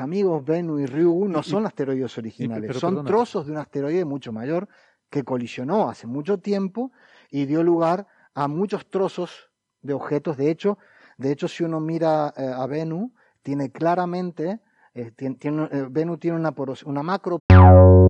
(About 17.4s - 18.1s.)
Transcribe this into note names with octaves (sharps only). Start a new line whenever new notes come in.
F#2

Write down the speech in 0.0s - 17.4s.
amigos Bennu y Ryugu no son asteroides originales, son trozos de un asteroide mucho mayor que colisionó hace mucho tiempo y dio lugar a muchos trozos de objetos. De hecho, de hecho si uno mira eh, a Bennu, tiene claramente, eh, tiene, Bennu tiene una, una macro